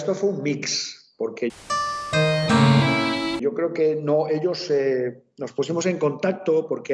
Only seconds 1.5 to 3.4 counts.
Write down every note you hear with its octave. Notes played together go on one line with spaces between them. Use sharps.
D5
D#3 C5 D#5
A#2 C#3 A3 A#3 C4
C#4 E4